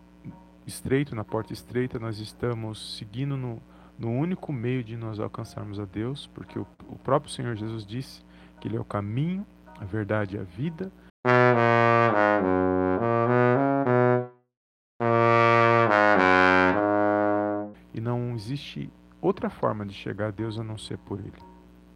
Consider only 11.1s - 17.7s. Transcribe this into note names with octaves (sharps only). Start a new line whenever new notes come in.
B2
A#2
G#2
F#2
A#2
B2
C#3
B2
A#2
G#2
F#2
G#2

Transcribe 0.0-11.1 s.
estreito, na porta estreita, nós estamos seguindo no, no único meio de nós alcançarmos a Deus, porque o, o próprio Senhor Jesus disse que Ele é o caminho, a verdade e a vida,